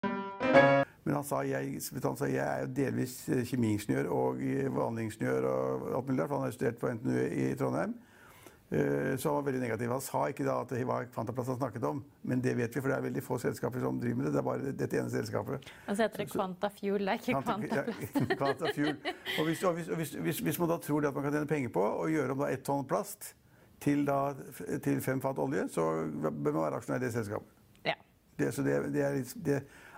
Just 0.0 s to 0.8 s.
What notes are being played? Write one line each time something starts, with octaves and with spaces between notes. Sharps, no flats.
G3
B3 C4 D#4
C#3 C#4 C#5 G#6 C#7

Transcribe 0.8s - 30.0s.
Men han sa jeg, han sa jeg er jo delvis eh, kjemiingeniør og eh, vanlig ingeniør og alt mulig for han har studert på NTNU i Trondheim. Eh, Så han var veldig negativ. Han sa ikke da at det var Kvantaplast han snakket om, men det vet vi, for det er veldig få selskaper som driver med det. Det er bare dette ene selskapet. Og så heter det Kvantafuel, det er ikke Kvantaplast. Ja, Kvantafuel. Og, hvis, og hvis, hvis, hvis, hvis man da tror det at man kan tjene penger på å gjøre om da ett tonn plast til, da, til fem fat olje, så bør man være aksjonær i det selskapet. Ja. Det, så det, det, er litt, det,